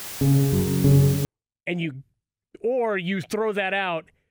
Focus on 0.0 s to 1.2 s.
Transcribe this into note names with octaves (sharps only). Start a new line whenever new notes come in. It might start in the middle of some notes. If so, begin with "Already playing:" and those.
C#3
F#2
C#3